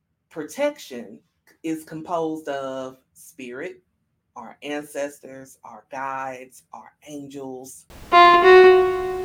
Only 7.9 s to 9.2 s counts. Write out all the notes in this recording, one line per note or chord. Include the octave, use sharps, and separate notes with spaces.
F4
F#4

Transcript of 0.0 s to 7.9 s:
protection is composed of spirit, our ancestors, our guides, our angels.